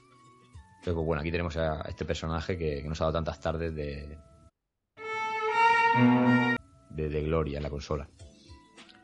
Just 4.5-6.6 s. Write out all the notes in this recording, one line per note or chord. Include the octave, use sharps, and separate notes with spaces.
A4
A#4
B2 A#3
A#4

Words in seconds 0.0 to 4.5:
Pero pues bueno, aquí tenemos a este personaje que, nos ha dado tantas tardes de,